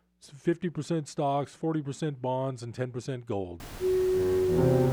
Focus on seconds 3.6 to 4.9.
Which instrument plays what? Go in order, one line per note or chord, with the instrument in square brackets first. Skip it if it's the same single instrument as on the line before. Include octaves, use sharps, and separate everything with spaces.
[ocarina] F#4
[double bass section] F#2
E2 C3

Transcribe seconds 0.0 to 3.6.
50% stocks, 40% bonds, and 10% gold.